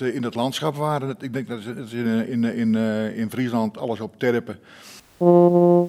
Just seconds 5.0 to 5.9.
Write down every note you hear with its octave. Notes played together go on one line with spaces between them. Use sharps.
F3
F3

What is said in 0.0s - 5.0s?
in het landschap waren. Ik denk dat het in, in, in, in Friesland alles op terpen.